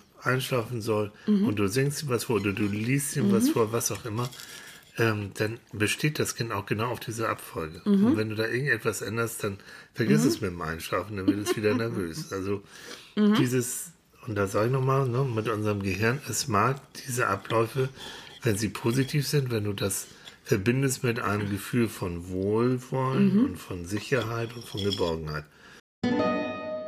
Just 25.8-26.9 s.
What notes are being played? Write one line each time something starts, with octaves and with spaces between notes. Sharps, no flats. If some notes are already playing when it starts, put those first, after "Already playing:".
B3
D4
D#5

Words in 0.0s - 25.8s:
einschlafen soll Mhm. und du singst ihm was vor oder du liest ihm was vor, was auch immer, ähm, dann besteht das Kind auch genau auf diese Abfolge. Mhm. Und wenn du da irgendetwas änderst, dann vergiss es mit dem Einschlafen, dann wird es wieder nervös. Also Mhm. dieses, und da sage ich nochmal, ne, mit unserem Gehirn, es mag diese Abläufe, wenn sie positiv sind, wenn du das verbindest mit einem Gefühl von Wohlwollen Mhm. und von Sicherheit und von Geborgenheit.